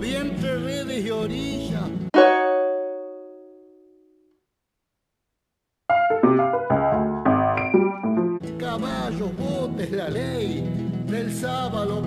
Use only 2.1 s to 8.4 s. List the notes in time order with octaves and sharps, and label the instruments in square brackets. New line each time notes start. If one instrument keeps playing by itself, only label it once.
[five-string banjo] D#4 F#4 C#5
[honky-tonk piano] F5
A4
C3
F5
B4
C#2
D2
G#1
D7
G3
A2
F3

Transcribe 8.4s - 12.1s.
caballos, botes, la ley. Del sábado